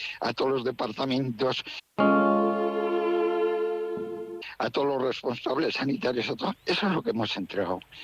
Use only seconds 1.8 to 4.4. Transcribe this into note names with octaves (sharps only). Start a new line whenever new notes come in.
G#3 C#4 F4 A4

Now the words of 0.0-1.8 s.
a todos los departamentos,